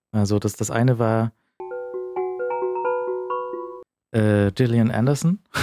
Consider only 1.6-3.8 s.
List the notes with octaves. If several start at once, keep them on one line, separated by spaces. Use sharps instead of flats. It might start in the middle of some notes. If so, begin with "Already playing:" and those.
Already playing: F#4 G5 A5
B4
F#4
F#4 F#5 G#5
B4
G#5 A#5
F#4
A#5
B4 A5 B5
F#4
B4 B5 C#6
F4